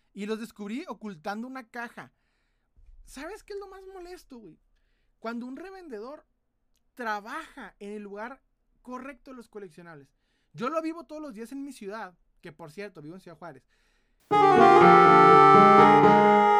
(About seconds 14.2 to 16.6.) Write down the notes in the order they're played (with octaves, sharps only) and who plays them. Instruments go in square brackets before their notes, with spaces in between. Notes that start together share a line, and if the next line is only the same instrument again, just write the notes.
[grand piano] D3 [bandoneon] G#4
[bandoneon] G4
F#4
[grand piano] A#3 [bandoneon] F4 G4
[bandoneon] G#4
[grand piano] F3 [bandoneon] G4 A4
[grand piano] D3
D3
G#3
[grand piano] D3 [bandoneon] G#4 A#4
[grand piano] G#3 [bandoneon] G#4 A#4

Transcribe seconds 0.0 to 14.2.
Y los descubrí ocultando una caja. ¿Sabes qué es lo más molesto, güey? Cuando un revendedor trabaja en el lugar correcto de los coleccionables. Yo lo vivo todos los días en mi ciudad, que por cierto, vivo en Ciudad Juárez.